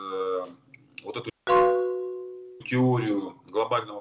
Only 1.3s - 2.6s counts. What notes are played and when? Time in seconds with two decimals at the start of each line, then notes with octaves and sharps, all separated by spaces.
1.47 F#4 B4 F5 C6 C#6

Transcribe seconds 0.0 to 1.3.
э, вот эту